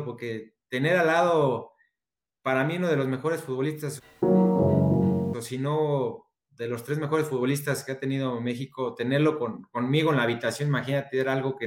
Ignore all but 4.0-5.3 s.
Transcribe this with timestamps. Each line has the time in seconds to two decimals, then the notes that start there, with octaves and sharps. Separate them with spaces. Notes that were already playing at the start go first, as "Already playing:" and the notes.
4.22 D#3 F#3 A#3
4.55 F#2 C#3 E3 G#3 C#4
4.90 A2 F#3 A#3